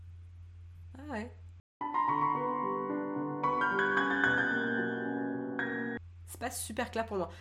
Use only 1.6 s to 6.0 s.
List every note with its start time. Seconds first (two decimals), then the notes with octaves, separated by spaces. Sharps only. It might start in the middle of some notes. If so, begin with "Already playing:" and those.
1.81 D4 A5 B5
1.94 A#5 C6
2.08 D3 B5 C#6
2.21 B5 C#6
2.35 B3
2.62 G3
2.90 D4
3.16 D3
3.43 B3 B5 C#6
3.61 F6 G6
3.71 G3
3.79 F#6 G#6
3.97 C#4 F#6 G#6
4.10 G6 A6
4.24 B2 F#6 G#6
4.38 G6 A6
4.51 A#3
4.78 F#3
5.05 C#4
5.32 B2
5.59 A#3 G#6 A#6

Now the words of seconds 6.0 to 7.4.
C'est pas super clair pour moi.